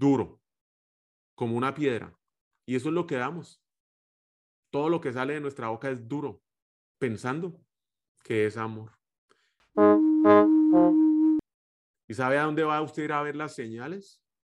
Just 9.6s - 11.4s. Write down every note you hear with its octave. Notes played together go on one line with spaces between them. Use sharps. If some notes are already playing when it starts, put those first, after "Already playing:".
G#3 D#4
G#3
F3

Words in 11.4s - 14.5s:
¿Y sabe a dónde va usted a ver las señales